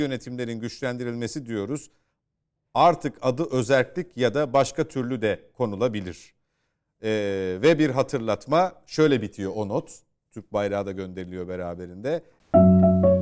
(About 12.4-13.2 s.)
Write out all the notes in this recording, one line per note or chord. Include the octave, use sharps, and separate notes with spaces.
F#2 F#3 E5
E5
C#5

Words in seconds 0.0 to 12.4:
yönetimlerin güçlendirilmesi diyoruz. Artık adı özerklik ya da başka türlü de konulabilir. Ee, ve bir hatırlatma şöyle bitiyor o not. Türk bayrağı da gönderiliyor beraberinde.